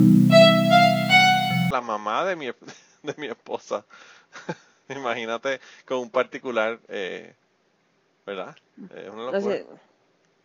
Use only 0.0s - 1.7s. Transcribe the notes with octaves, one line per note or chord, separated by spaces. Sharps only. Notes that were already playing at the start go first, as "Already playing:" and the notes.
Already playing: C3 E3 G3 B3 D#4
E5
F5
F#5
C3 F3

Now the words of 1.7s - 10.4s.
la mamá de mi, de mi esposa. Imagínate con un particular, eh, ¿verdad? Es una locura.